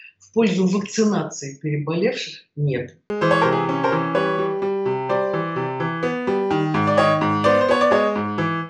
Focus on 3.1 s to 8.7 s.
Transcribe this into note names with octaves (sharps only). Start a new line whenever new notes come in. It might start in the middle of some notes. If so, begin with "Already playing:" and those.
Already playing: G#3
E3 C5
C#5
A#4 C5
C3
G#4
C#4
A#4 C5
E3
G3 B4 C#5
G3
G3
C3
G3 C5 D5
E3
C3
E3
B3
G3
D#3
G#2
D5
D#3 C#5 D#5
G#2
B3 C5 D5
C5
B3 C#5
D5
G#3 C#5 D#5
G#2
E3